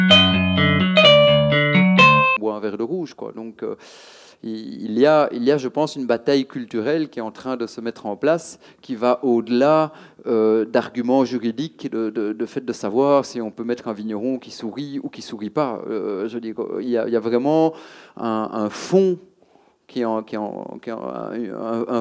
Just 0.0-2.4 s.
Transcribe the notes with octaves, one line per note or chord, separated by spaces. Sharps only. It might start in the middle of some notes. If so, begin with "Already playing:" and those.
Already playing: F#3
F#2 D#5
F#2
D3
F#3
D#5
D2 D5
D2
D3
F#3
D2 C5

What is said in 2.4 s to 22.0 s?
boit un verre de rouge. Quoi. Donc, il y, a, il y a, je pense, une bataille culturelle qui est en train de se mettre en place, qui va au-delà d'arguments juridiques, de, de, fait de savoir si on peut mettre un vigneron qui sourit ou qui sourit pas. Je dis, il, y a, il y a vraiment un fond qui est, un,